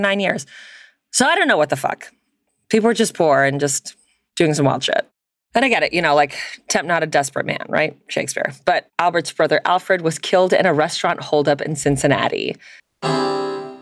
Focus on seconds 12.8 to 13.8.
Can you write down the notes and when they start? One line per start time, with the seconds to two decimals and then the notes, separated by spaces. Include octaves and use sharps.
13.03 G3 C4 D4 E4 G#4 C5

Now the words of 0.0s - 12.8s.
nine years. So I don't know what the fuck. People are just poor and just doing some wild shit. And I get it, you know, like tempt not a desperate man, right? Shakespeare. But Albert's brother Alfred was killed in a restaurant holdup in Cincinnati.